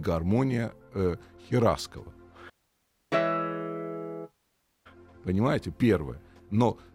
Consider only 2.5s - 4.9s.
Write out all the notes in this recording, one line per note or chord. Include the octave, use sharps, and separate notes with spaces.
E3 G#3 G#4 C#5 E5